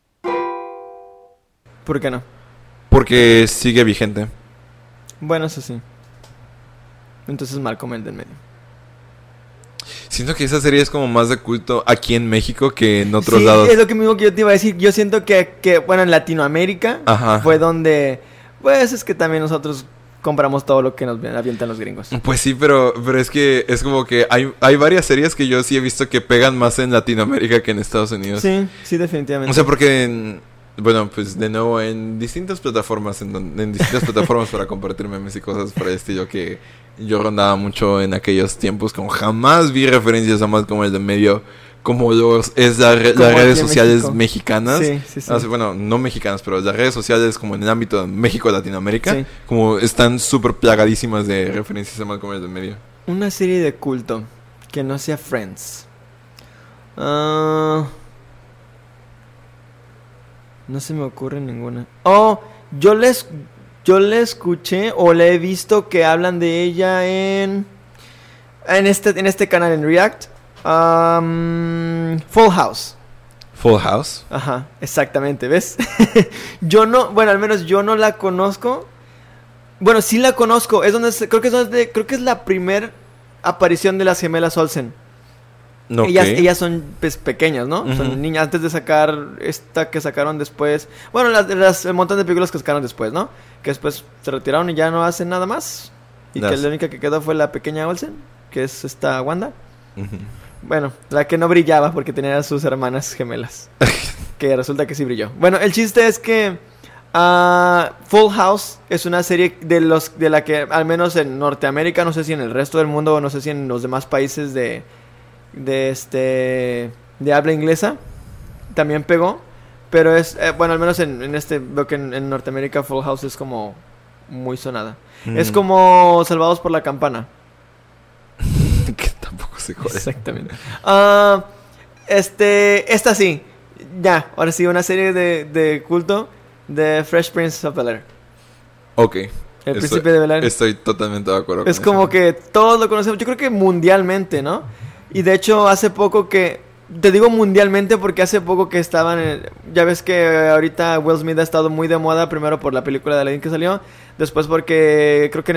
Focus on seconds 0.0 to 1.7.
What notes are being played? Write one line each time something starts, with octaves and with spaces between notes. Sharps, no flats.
F4 G4 B4